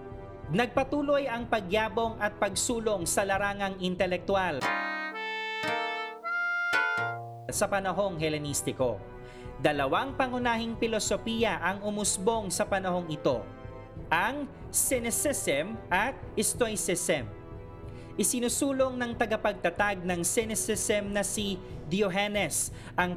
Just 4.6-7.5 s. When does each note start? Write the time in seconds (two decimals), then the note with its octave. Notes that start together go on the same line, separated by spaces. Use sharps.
4.61 G3 C#4 D#4 F4
5.14 A4
5.63 A#3 D#4
6.25 F5
6.73 A4 B4 C#5
6.97 A#2